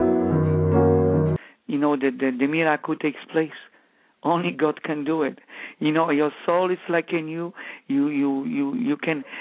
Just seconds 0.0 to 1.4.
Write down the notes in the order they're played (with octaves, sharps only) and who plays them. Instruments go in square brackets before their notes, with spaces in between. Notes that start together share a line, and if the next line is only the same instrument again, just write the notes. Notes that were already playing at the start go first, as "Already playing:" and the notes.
Already playing: [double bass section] F#2 [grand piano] F#3 B3 E4
[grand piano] D#3
A#3 C#4 F#4
D#3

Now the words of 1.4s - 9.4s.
you know, that the, the miracle takes place, only God can do it. You know, your soul is like in you. You, you, you, you can,